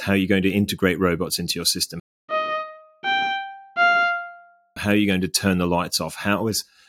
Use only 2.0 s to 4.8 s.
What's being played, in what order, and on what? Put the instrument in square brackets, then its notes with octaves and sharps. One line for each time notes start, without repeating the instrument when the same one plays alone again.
[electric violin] D#5
G5
F5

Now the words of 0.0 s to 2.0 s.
How are you going to integrate robots into your system?